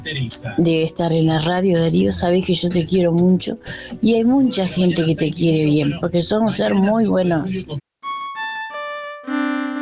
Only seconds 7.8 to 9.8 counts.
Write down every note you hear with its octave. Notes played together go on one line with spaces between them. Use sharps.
C#6
A5
D5
C4 D4